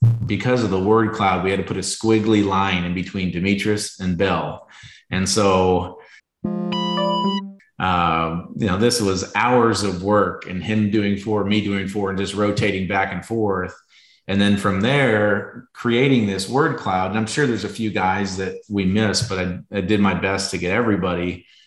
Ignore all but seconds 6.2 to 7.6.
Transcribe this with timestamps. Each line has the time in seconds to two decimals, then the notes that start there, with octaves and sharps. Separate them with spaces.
6.44 F3 G#3
6.72 B5
6.97 D5
7.24 G3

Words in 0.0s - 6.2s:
because of the word cloud, we had to put a squiggly line in between Demetrius and Bell. And so,